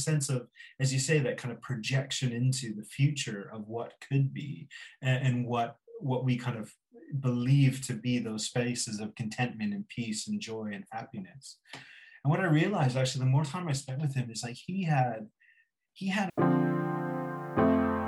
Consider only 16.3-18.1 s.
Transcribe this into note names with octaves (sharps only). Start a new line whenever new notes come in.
D3 F3 C4
F2 F3 A3 C4